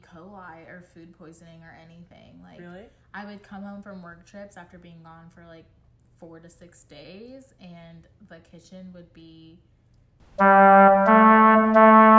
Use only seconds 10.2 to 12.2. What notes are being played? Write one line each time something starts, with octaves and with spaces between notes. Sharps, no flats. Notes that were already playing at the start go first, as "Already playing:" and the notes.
G3
A3
A3